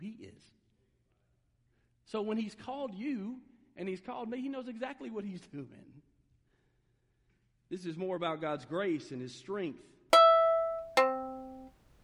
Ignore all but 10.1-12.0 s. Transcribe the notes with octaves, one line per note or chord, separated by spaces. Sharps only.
E5
C4